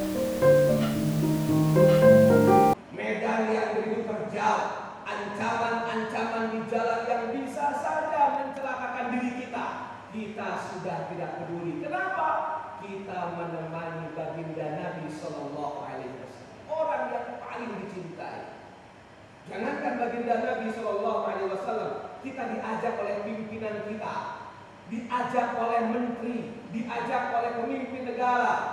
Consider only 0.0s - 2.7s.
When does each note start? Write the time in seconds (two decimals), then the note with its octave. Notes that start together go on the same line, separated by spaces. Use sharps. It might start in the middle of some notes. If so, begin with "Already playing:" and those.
Already playing: G3 D#4 D5
0.15 A#3 C5
0.42 D3 C5
0.69 A3 D5
0.95 D#3
1.22 D#4
1.49 D#3
1.76 G3 C5
2.02 A2 C5
2.30 D4 A#4
2.47 G4
2.56 A2